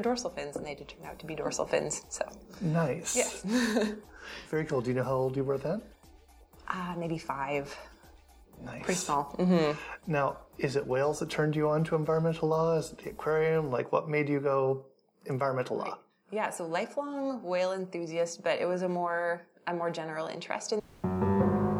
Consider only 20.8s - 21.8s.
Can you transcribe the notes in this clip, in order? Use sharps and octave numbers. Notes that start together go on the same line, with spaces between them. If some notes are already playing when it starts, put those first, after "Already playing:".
F#2
G2
G#1 G#2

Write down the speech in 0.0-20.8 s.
dorsal fins," and they did turn out to be dorsal fins. So nice. Yes. Very cool. Do you know how old you were then? Ah, uh, maybe five. Nice. Pretty small. Mm-hmm. Now, is it whales that turned you on to environmental law? Is it the aquarium? Like, what made you go environmental law? Yeah, so lifelong whale enthusiast, but it was a more a more general interest in